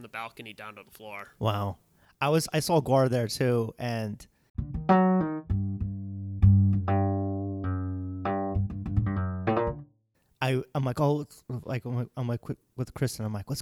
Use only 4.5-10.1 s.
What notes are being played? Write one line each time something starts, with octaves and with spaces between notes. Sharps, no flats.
D3
D#3
F#3
D#3
G2
G2
G2
F#2
G2
F#2
G2
G2
G2
G2
A2
G2
F#2
A2
A#2
D3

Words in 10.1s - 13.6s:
I I'm like oh like I'm like, I'm like with- with Kristen I'm like let's